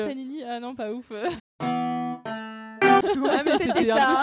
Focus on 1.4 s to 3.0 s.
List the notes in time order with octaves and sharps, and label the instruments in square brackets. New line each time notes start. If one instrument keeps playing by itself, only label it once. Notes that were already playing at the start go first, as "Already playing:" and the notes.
[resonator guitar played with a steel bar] E3 B3
A3
[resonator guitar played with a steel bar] C3 F3 B3 [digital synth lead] G4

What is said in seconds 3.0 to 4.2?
Ah, mais c'était un peu ça.